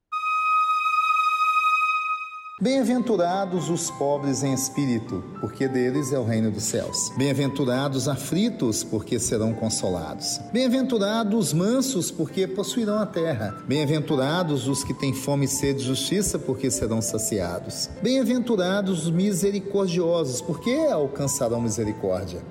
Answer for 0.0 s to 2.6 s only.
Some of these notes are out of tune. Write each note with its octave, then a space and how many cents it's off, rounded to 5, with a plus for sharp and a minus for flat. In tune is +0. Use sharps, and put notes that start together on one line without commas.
D#6 +20